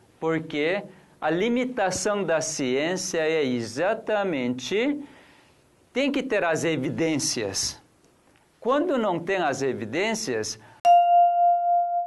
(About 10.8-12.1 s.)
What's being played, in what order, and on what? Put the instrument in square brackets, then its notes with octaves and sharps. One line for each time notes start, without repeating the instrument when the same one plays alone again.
[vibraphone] F5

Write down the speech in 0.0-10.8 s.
porque a limitação da ciência é exatamente tem que ter as evidências. Quando não tem as evidências,